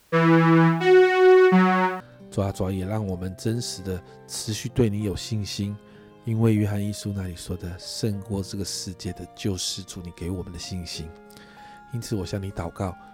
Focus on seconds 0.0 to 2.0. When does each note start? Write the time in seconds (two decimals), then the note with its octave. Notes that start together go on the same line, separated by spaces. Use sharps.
0.12 E3
0.80 F#4
1.52 F#3